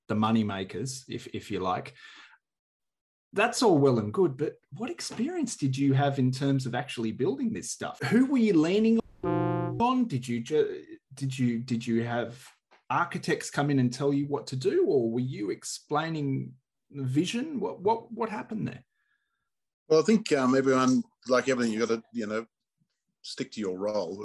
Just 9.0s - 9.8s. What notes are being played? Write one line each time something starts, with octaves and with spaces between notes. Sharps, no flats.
B2 F3 D#4 F#4